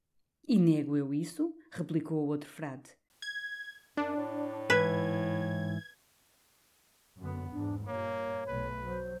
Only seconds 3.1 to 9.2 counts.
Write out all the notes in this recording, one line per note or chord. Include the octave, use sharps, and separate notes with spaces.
G#6
F#2 D4
A2
G#2 E3 B4 G#6
F#2 D3 B3
E2 G#2 D4
G2 A#2 A#3 C#5
B1 A3 B4
F#3 C5